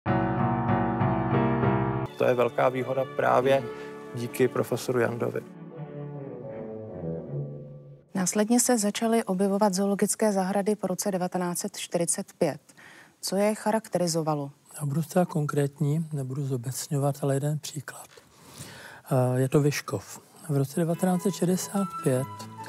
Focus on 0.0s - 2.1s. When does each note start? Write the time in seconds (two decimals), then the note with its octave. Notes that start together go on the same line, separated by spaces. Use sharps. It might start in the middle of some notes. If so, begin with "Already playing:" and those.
0.06 C2 A#2 F#3
0.37 C2 A#2 F#3
0.68 C2 A#2 F#3
1.00 C2 A#2 F#3
1.31 C2 A#2 G3 A#3
1.62 C2 A#2 G3 A#3